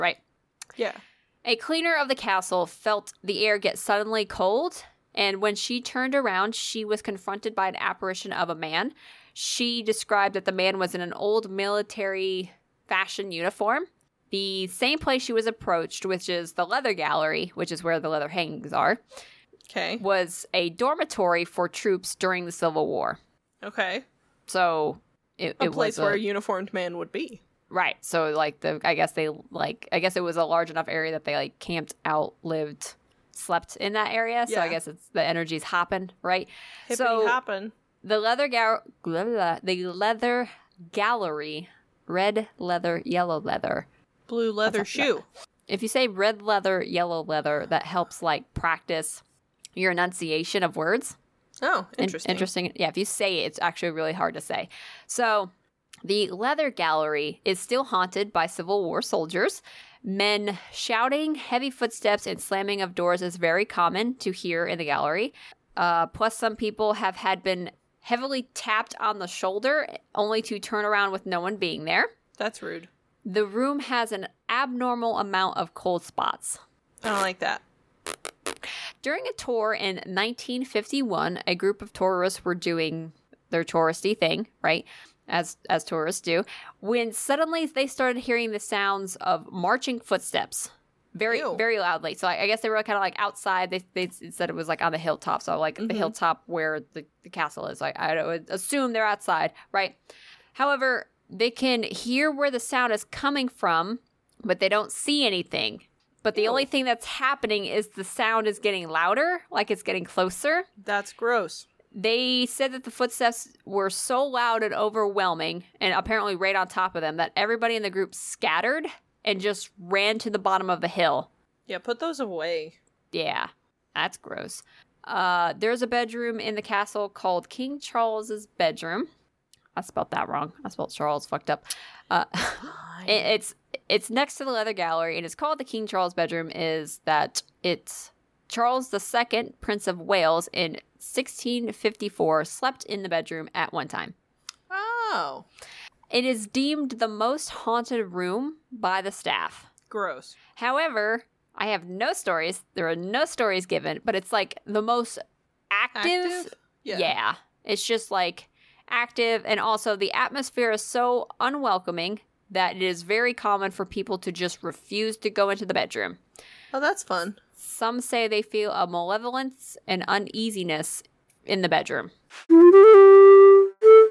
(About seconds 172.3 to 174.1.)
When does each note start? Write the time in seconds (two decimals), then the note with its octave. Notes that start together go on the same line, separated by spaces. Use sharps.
172.50 E4
172.61 F4
172.72 G4
172.84 A4
172.94 G4
173.83 A4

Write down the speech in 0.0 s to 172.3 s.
Right. Yeah. A cleaner of the castle felt the air get suddenly cold, and when she turned around, she was confronted by an apparition of a man. She described that the man was in an old military fashion uniform. The same place she was approached, which is the leather gallery, which is where the leather hangings are, Okay. was a dormitory for troops during the Civil War. Okay. So it, A it place where a uniformed man would be. Right. So like the I guess they like I guess it was a large enough area that they like camped out, lived, slept in that area. So I guess it's the energy's hopping, right? Hippity so hopping. the leather gal blah, blah, blah, the leather gallery, red leather, yellow leather. Blue leather shoe. If you say red leather, yellow leather, that helps like practice your enunciation of words. Oh, In- interesting. interesting. Yeah, if you say it, it's actually really hard to say. So, the Leather Gallery is still haunted by Civil War soldiers. Men shouting, heavy footsteps, and slamming of doors is very common to hear in the gallery. Uh, plus, some people have had been heavily tapped on the shoulder, only to turn around with no one being there. That's rude. The room has an abnormal amount of cold spots. I don't like that. During a tour in 1951, a group of tourists were doing their touristy thing, right? As as tourists do, when suddenly they started hearing the sounds of marching footsteps, very Ew. very loudly. So I, I guess they were kind of like outside. They, they said it was like on the hilltop, so like the mm-hmm. hilltop where the, the castle is. Like I would assume they're outside, right? However, they can hear where the sound is coming from, but they don't see anything. But the Ew. only thing that's happening is the sound is getting louder, like it's getting closer. That's gross. They said that the footsteps were so loud and overwhelming, and apparently right on top of them, that everybody in the group scattered and just ran to the bottom of the hill. Yeah, put those away. Yeah, that's gross. Uh, there's a bedroom in the castle called King Charles's bedroom. I spelled that wrong. I spelled Charles fucked up. Uh, it- it's it's next to the leather gallery, and it's called the King Charles bedroom. Is that it's Charles II, Prince of Wales, in 1654, slept in the bedroom at one time. Oh, It is deemed the most haunted room by the staff. gross. However, I have no stories. There are no stories given, but it's like the most active. Active? Yeah. It's just like active. And also, the atmosphere is so unwelcoming that it is very common for people to just refuse to go into the bedroom. Oh, that's fun. Some say they feel a malevolence and uneasiness in the bedroom.